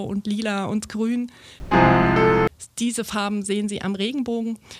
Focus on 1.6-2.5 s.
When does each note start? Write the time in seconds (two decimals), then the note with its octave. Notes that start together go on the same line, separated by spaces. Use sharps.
1.71 C2 C3 F3 G#3 C4 G#4
2.16 A4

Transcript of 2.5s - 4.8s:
Diese Farben sehen Sie am Regenbogen